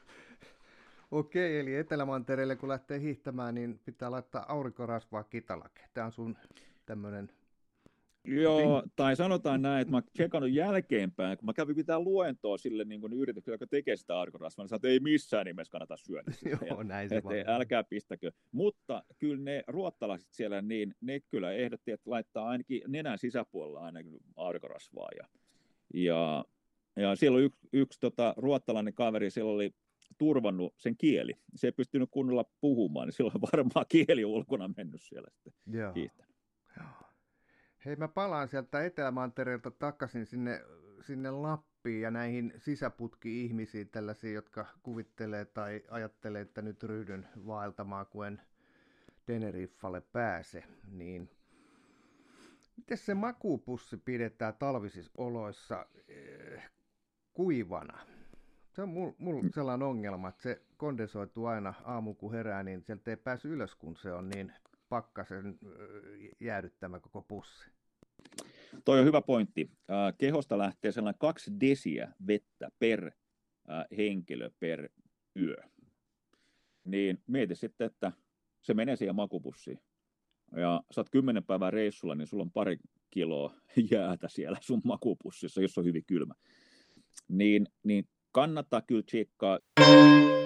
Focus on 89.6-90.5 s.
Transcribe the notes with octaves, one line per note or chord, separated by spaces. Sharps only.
D3 C5